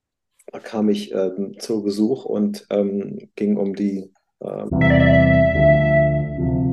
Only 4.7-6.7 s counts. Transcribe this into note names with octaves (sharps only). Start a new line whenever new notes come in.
E2 C3 G3
E5
D5
E5
D2 D3 F3 A3
D2 C3 F3